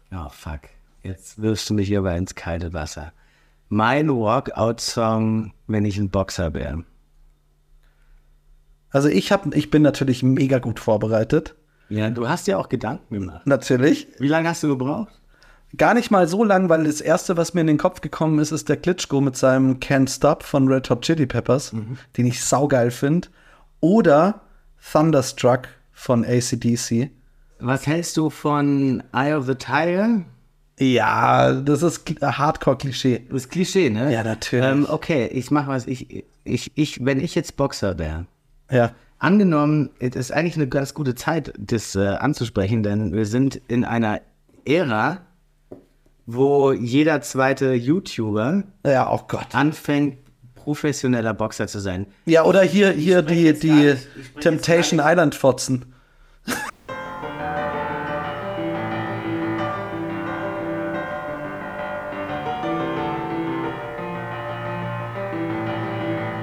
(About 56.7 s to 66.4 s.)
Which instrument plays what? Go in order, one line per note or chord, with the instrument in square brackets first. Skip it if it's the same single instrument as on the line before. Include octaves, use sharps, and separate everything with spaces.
[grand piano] F1 C5
F1
D3 A#4
E2
F1 D5
F1 A4
D3
E2 D5
A#1
G3
E3
A2
A#1
G3
E3
A2
G1 D5
G3
E3
G2
G1 C5
G3
E3
G2
G1 C5
G1
D3
G2
G1
G1
D3
G2
D2 C5
D2 A#4
E3 D5
C3 C5
D2 A4
D2
E3
C3
A#1 A#4
A#1
F3
A#2
A#1
A#1
F3
A#2
A#1
G3
E3
A2
A#1
G3
E3
A2